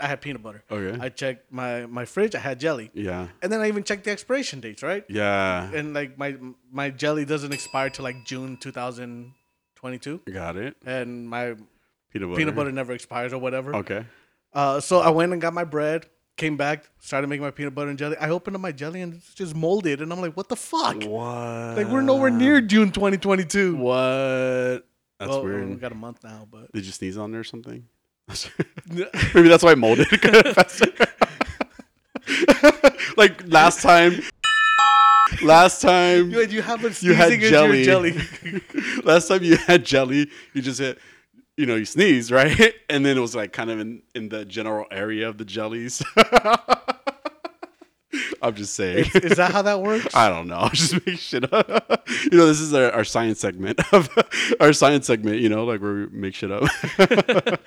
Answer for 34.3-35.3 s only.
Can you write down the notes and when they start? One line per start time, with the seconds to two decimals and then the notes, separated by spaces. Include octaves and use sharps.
34.44 E6 A6 D#7 F#7
34.78 G#5 C#6 E6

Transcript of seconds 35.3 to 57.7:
last time you, you haven't you had jelly. Your jelly. last time you had jelly, you just hit, you know, you sneeze, right? And then it was like kind of in, in the general area of the jellies. I'm just saying. Is that how that works? I don't know. I'm just make shit up. you know, this is our, our science segment of our science segment. You know, like where we make shit up.